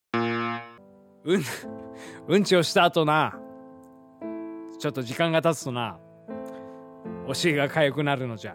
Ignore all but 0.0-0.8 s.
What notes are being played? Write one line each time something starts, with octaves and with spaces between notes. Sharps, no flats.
A#2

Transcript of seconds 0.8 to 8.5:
うん、うんちをした後な、ちょっと時間が経つとな、お尻が痒くなるのじゃ。